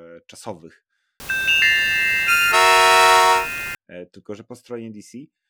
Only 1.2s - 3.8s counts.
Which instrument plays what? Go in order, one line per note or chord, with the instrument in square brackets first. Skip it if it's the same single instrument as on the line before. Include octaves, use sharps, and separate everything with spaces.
[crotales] G6 E7
E7 F7
A6 A#6 C7
[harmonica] F6 [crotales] D#7
[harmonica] F#4 A#4 E5 [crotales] F6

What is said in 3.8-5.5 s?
tylko że po stronie DC.